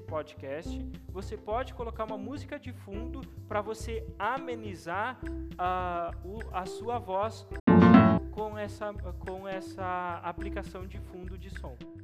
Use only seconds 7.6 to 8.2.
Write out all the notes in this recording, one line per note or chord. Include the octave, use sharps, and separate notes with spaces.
F#2 A#2 F3 A3
A#2
A2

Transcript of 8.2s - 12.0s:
com essa, com essa aplicação de fundo de som